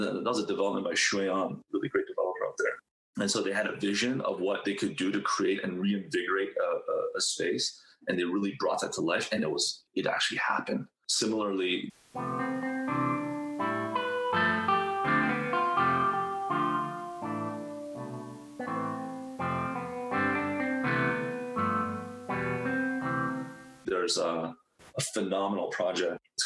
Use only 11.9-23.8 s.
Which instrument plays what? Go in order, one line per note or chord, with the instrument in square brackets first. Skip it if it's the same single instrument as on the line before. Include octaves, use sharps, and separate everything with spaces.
[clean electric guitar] D2 C3 F3 A3 B3
C4
C4
D2 C3 E3 D4
A2 G3 E4
B4
G2 F3 A3 A4
G4
D2 D3 F3 A3 C4
C4
B3
F4
F2 C3 F3 A3 G4
G4
D2 D3 F3 A3 F4
A2 E3 A3 D4
C2 B2 A3
B3
A2 E3 A3 C4
F2 C3 F3 A3 C4
B3
G2 D3 G3 C4
D4
C4
D2 C3 E3 A3 B3
G2 F3 A3
E2 B2 G3 B3
C4
D2 C3 E3 C4